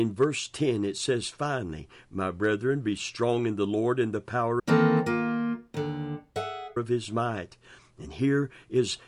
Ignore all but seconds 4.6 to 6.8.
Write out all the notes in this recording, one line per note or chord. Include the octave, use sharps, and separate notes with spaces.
D#3 E3 A#3 C4 A4
A#3 F4
D#2 D3
G#4 E5 F#5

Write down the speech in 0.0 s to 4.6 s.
in verse 10 it says, Finally, my brethren, be strong in the Lord and the power